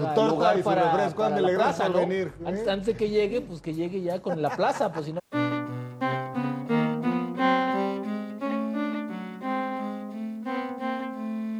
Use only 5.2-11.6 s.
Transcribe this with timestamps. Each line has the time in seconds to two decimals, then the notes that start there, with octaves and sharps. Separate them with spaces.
5.33 B2 D4
5.68 B2
6.01 C3 C4
6.35 C#3 B3
6.69 D#3 A#3
7.03 F3 B3
7.38 F#3 C4
7.72 G3
8.06 G#3
8.41 A3 C#4
8.75 D4
9.10 F#3
9.43 G#3 C4
9.77 G#3
10.12 A3
10.46 B3 C4
10.80 A#3 C4
11.15 A3